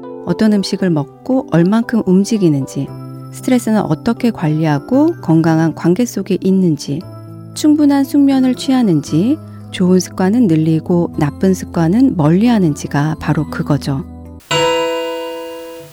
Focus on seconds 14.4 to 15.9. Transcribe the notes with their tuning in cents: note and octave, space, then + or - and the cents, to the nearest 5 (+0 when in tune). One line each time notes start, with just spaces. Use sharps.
E4 +0 B4 +15 A#5 +0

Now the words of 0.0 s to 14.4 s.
어떤 음식을 먹고 얼만큼 움직이는지, 스트레스는 어떻게 관리하고 건강한 관계 속에 있는지, 충분한 숙면을 취하는지, 좋은 습관은 늘리고 나쁜 습관은 멀리 하는지가 바로 그거죠.